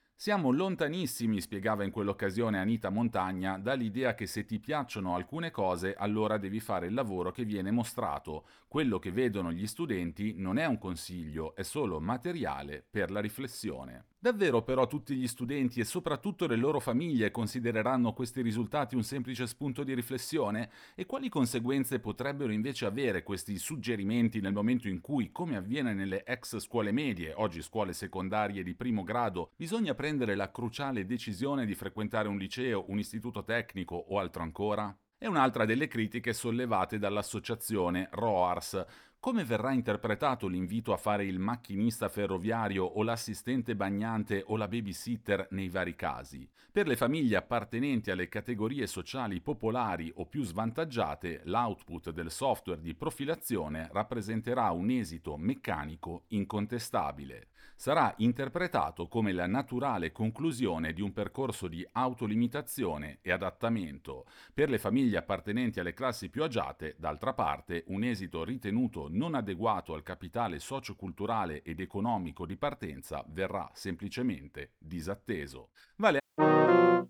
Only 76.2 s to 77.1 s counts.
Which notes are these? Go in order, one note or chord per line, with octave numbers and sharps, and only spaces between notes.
B2 D#3 F#3 D#4
F3 F4